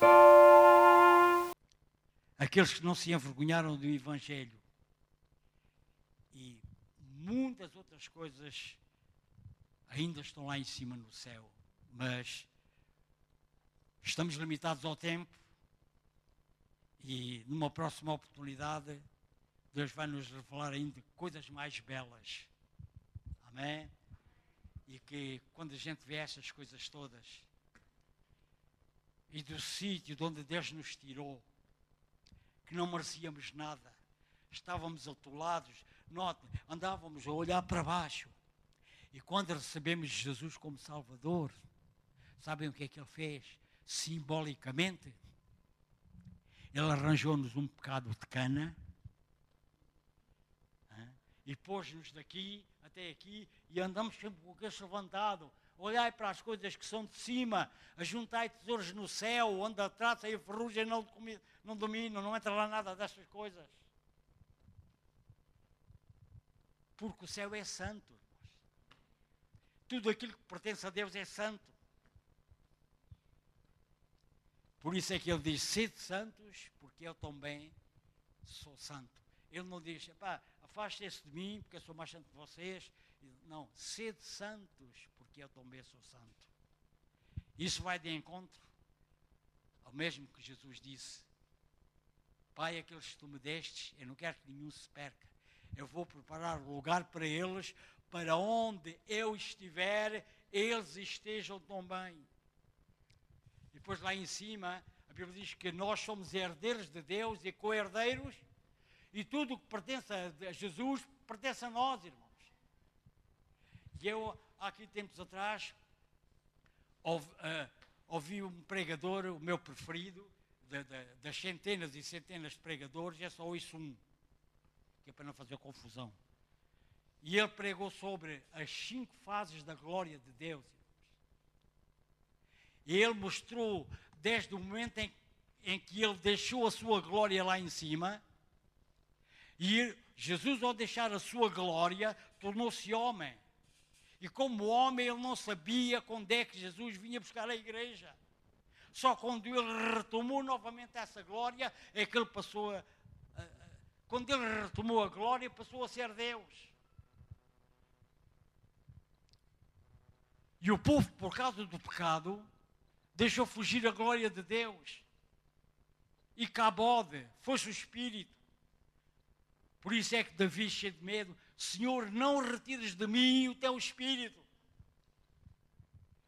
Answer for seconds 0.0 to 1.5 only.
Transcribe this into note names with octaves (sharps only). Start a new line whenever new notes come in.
F4 D5 A5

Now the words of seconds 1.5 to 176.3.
aqueles que não se envergonharam do Evangelho. E muitas outras coisas ainda estão lá em cima no céu, mas Estamos limitados ao tempo e numa próxima oportunidade Deus vai nos revelar ainda coisas mais belas. Amém? E que quando a gente vê essas coisas todas e do sítio de onde Deus nos tirou, que não merecíamos nada, estávamos atolados, note, andávamos a olhar para baixo. E quando recebemos Jesus como Salvador, sabem o que é que Ele fez? simbolicamente, ele arranjou-nos um bocado de cana e pôs-nos daqui até aqui e andamos sempre com o queixo levantado. Olhai para as coisas que são de cima, ajuntai tesouros no céu, onde a traça e a ferrugem não, não dominam, não entra lá nada dessas coisas. Porque o céu é santo. Irmãos. Tudo aquilo que pertence a Deus é santo. Por isso é que ele diz: sede santos, porque eu também sou santo. Ele não diz, pá, afaste-se de mim, porque eu sou mais santo que vocês. Não, sede santos, porque eu também sou santo. Isso vai de encontro ao mesmo que Jesus disse: Pai, aqueles que tu me destes, eu não quero que nenhum se perca. Eu vou preparar lugar para eles, para onde eu estiver, eles estejam também. E depois lá em cima, a Bíblia diz que nós somos herdeiros de Deus e co-herdeiros, e tudo o que pertence a Jesus pertence a nós, irmãos. E eu, há aqui tempos atrás, ouvi, uh, ouvi um pregador, o meu preferido, de, de, das centenas e centenas de pregadores, é só ouço um, que é para não fazer confusão. E ele pregou sobre as cinco fases da glória de Deus. E ele mostrou, desde o momento em, em que ele deixou a sua glória lá em cima, e Jesus, ao deixar a sua glória, tornou-se homem. E como homem, ele não sabia quando é que Jesus vinha buscar a igreja. Só quando ele retomou novamente essa glória é que ele passou a, quando ele retomou a glória, passou a ser Deus. E o povo, por causa do pecado, deixou fugir a glória de Deus. E Cabode, foi-se o Espírito. Por isso é que Davi, cheio de medo, Senhor, não retires de mim o teu Espírito.